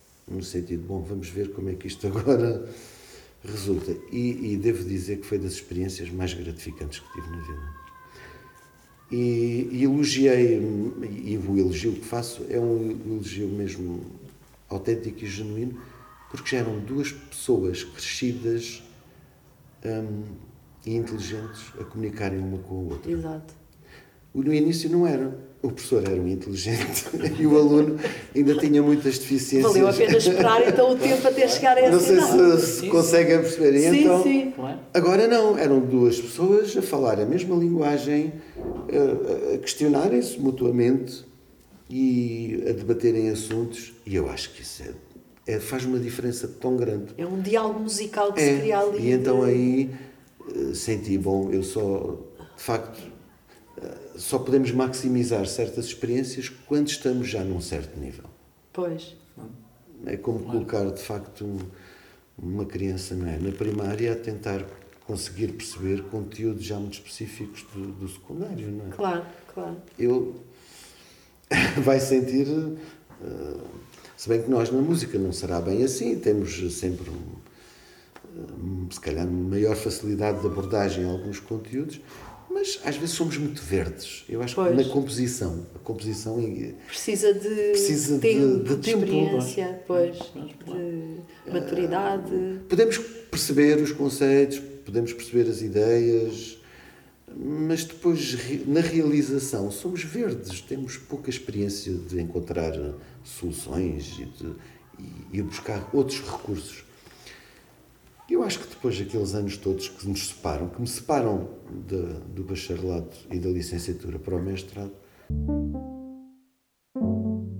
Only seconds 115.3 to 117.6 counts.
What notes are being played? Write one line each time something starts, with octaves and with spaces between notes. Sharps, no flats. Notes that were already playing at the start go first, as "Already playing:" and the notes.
Already playing: D2 D3 A3
D4
C4
C4
G2 F#3 A3 A#3
A3